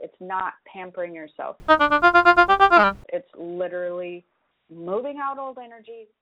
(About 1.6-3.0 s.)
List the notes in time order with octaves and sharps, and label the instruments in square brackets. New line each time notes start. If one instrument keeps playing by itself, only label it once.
[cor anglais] D#4
D4
D4
F4
F4
F4
F4
G4
G4
F4
G#3
G3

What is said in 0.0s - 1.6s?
it's not pampering yourself.